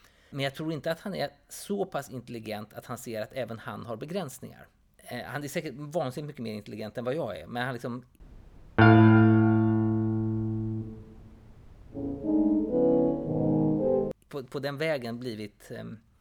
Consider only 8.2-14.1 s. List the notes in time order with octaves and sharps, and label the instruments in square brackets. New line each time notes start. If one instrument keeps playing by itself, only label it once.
[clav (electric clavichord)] A2 F5
[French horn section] E2 A2 C#3
G#3 A3 D4 D#4
D3 F#3 B3 C#4 E4 B4
G#2 B2 D#3
G#3 B3 G4 A4 C5